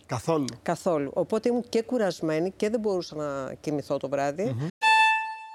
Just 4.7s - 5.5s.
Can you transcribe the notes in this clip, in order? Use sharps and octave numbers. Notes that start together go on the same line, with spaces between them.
A5